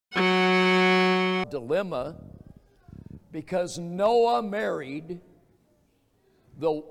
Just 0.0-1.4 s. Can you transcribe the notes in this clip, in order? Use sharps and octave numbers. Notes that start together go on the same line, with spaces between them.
F#3 F#5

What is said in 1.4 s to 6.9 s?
dilemma because Noah married the,